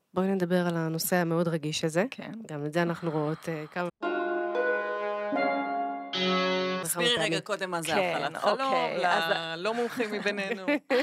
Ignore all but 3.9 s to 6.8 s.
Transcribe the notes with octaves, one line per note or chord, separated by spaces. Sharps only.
G#3 F4 F#4
B4
C#4 F5
C#3 F#3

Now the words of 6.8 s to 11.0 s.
תסבירי רגע קודם מה זה כן, חלום, אוקיי, אז- ללא מומחים מבינינו.